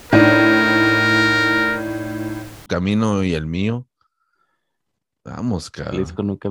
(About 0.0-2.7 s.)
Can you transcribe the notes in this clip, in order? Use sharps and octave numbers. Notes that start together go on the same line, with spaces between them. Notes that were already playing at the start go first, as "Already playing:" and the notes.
A2 D4 D#4 A#4